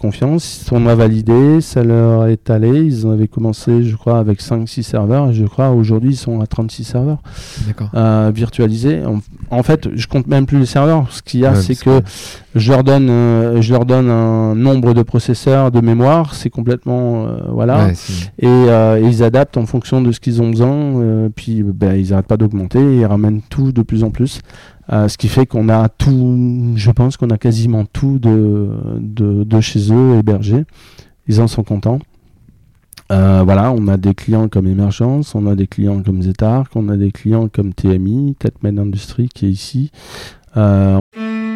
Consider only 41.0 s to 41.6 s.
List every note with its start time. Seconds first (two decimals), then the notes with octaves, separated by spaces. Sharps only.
41.15 A3